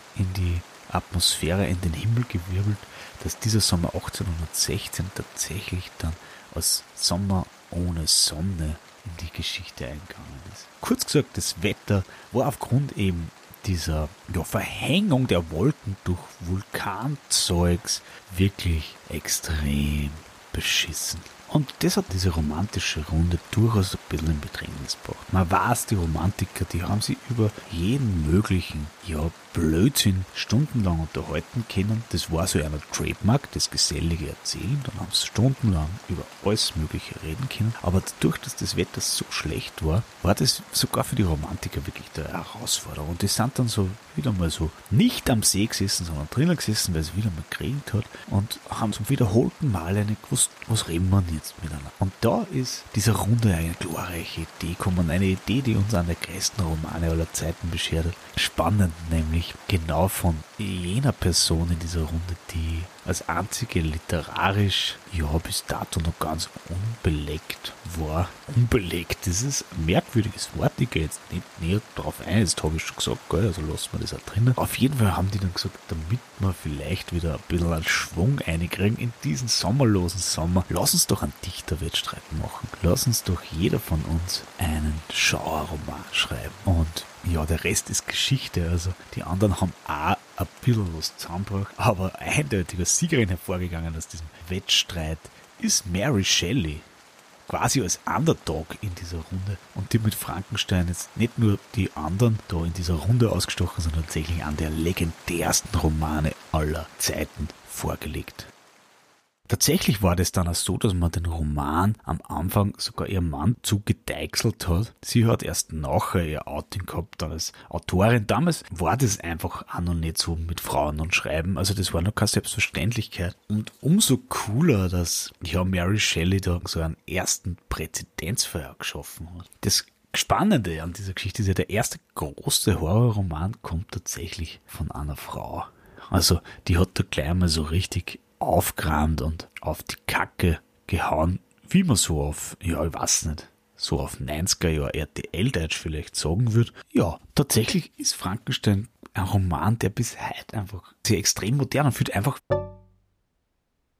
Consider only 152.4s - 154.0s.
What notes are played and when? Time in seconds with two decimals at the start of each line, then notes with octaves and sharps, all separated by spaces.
152.50 G1 F#3 D5 A5